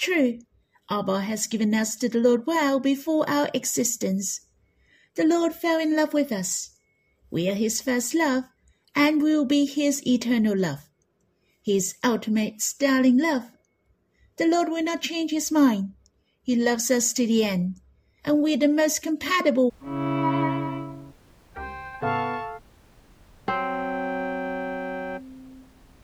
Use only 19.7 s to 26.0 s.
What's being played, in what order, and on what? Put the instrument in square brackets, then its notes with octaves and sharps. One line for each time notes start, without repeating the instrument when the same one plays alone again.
[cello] C#3 E4
[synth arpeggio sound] C#2 G4 A#4 [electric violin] C5 G5
[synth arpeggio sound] A2 C#3 [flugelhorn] B3 [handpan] A4 F5 [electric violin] A5 C#6
[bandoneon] F#3 G5 [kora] C4